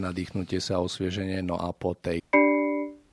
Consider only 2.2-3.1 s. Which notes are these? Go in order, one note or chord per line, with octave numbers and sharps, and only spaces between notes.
D4 G4 D5 B5 C7 C#7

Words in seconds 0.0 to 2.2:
nadýchnutie sa a osvieženie. No a po tej